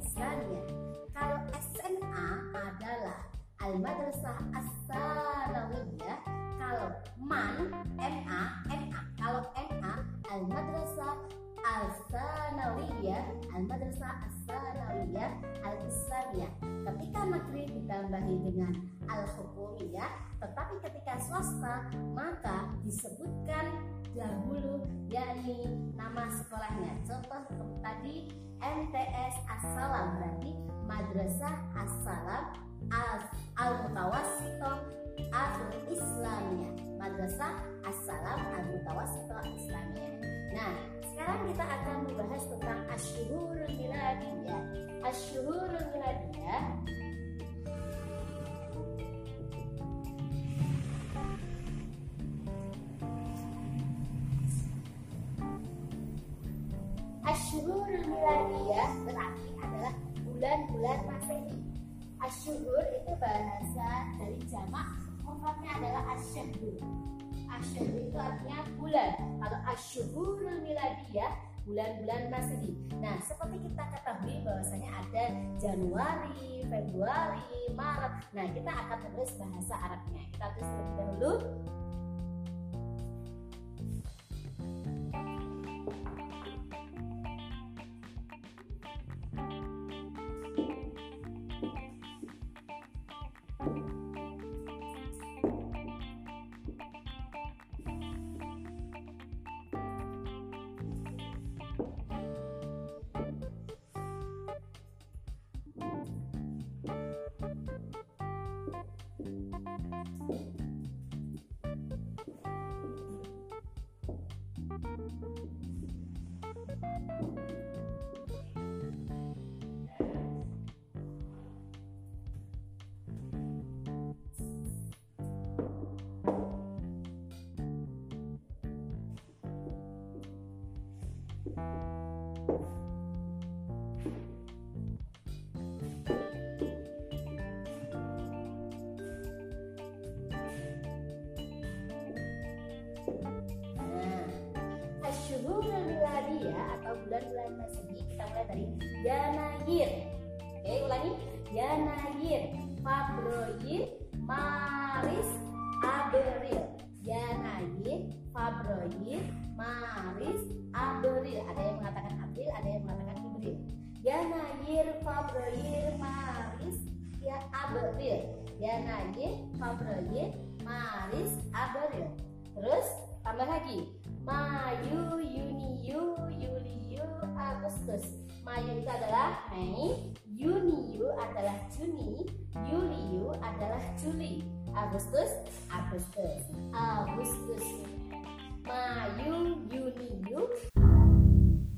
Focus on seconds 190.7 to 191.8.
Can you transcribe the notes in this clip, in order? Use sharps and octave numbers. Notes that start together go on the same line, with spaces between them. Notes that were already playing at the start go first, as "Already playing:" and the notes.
E1 C2 G2